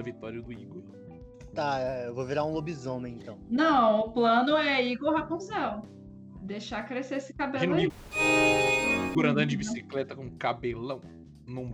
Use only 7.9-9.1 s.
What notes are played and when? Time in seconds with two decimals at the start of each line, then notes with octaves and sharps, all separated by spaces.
8.13 C3 D#3 G#3 D#4 D#6
8.80 F#2 A#3 C#4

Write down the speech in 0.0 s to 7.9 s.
Vitória e o do Igor. Tá, é, eu vou virar um lobisomem então. Não, o plano é Igor Rapunzel. Deixar crescer esse cabelo Imagina o.